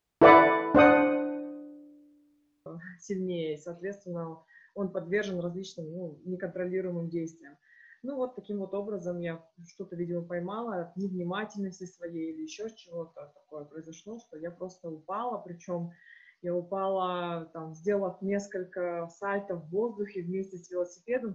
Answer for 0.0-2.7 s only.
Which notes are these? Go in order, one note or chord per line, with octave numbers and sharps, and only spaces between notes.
E4 A4 B4 D5 F#5 D6
D4 C5 F#5 D#6